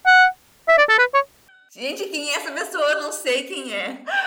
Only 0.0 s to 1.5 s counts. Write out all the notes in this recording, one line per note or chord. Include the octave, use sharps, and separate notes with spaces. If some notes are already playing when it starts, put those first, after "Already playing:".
F#5
E5
D5
A4
B4
C#5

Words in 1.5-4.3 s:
Gente, quem é essa pessoa? Eu não sei quem é.